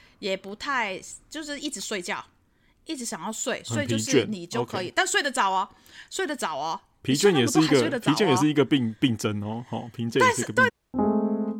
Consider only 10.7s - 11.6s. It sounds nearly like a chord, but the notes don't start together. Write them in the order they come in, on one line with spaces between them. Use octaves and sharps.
C4 G#3 A3